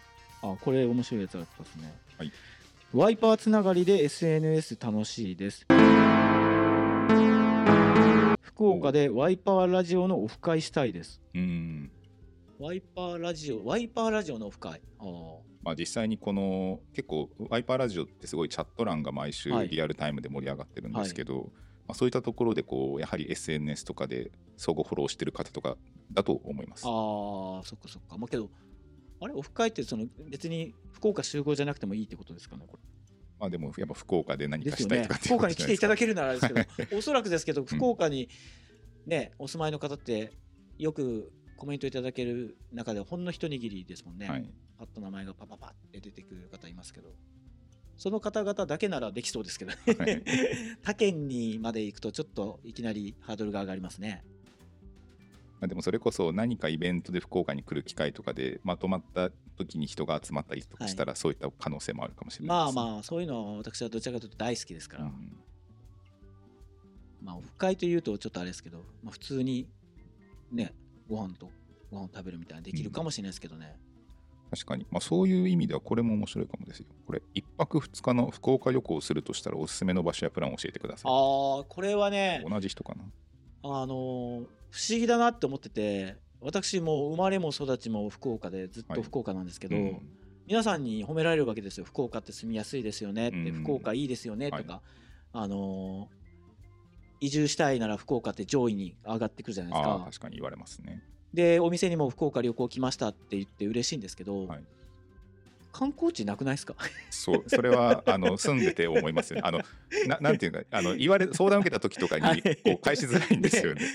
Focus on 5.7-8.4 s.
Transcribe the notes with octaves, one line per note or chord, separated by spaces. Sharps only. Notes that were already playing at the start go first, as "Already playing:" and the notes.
Already playing: G#1 G#2 E3 C4 E4
A3
A3
A1 G#2 E3 G#3
A3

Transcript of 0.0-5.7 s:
あ、これ面白いやつがあったですね。はい。ワイパーつながりで SNS 楽しいです。